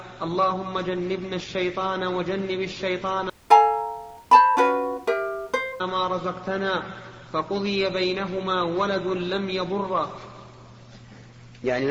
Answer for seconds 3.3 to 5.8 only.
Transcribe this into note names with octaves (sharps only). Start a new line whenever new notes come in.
A4 F5 G#5 A#5
C5 A5 B5
C#4 F4 F#4 B4
G4 A#4 E5
C5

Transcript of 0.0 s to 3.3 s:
اللهم جنبنا الشيطان وجنب الشيطان